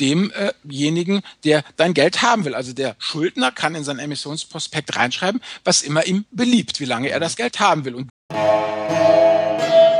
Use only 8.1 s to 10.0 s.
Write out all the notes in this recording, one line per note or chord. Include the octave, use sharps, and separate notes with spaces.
E2 G#2
G#2 E3
A#3 E5